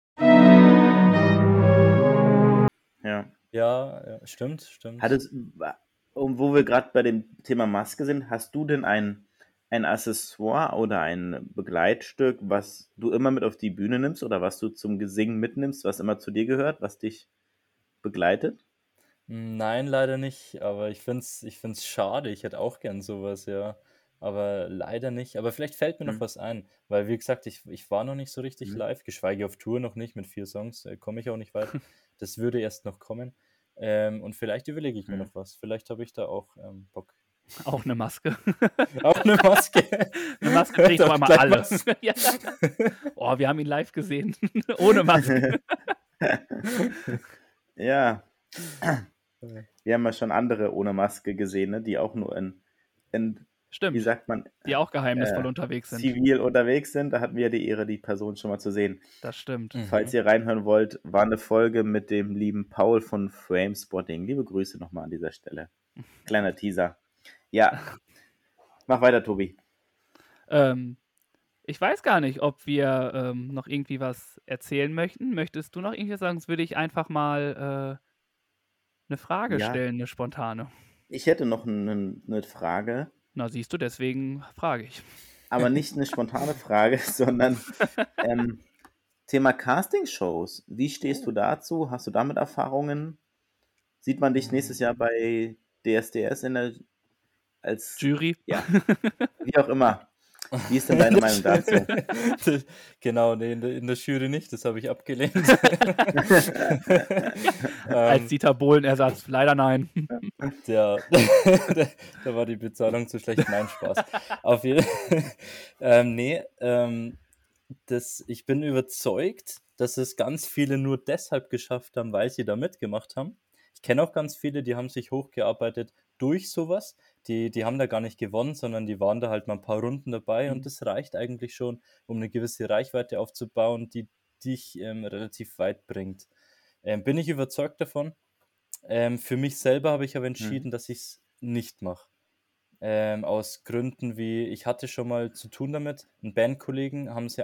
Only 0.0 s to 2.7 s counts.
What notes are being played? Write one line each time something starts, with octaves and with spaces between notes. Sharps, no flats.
D3 F#3 B3 D#4 E5
G#2 E3 G3 D#5
C#5
C3 D#3 G#3